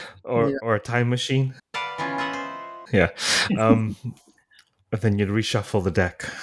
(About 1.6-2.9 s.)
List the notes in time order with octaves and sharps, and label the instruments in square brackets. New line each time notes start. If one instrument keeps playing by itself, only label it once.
[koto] B4 D5 F5 F#5 A5
E3 B3 C#4 F4
F4 D#5 E5 F#5
C5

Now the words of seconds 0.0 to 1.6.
Or, yeah. or a time machine.